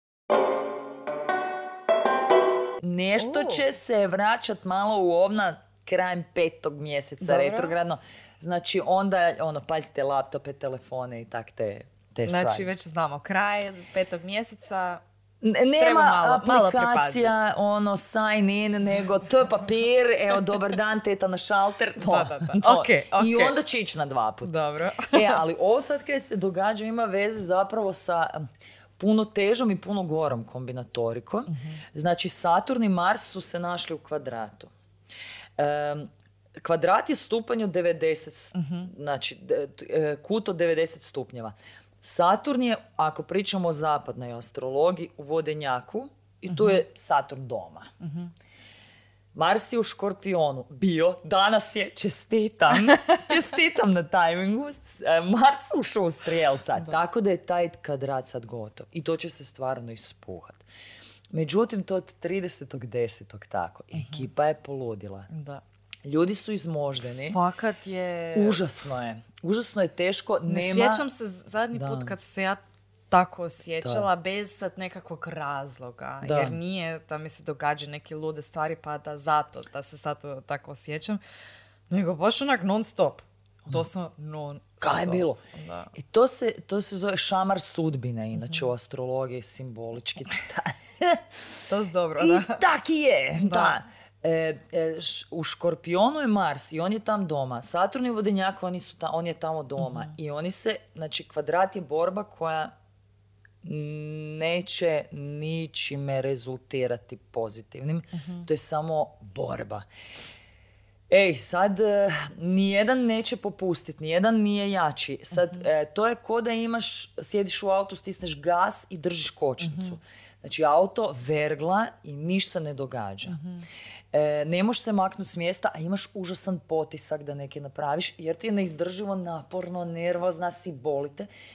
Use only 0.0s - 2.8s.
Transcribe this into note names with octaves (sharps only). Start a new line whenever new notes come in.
C#3 C5 D5
D3
F#4
E5
C4
F#4 B4 E5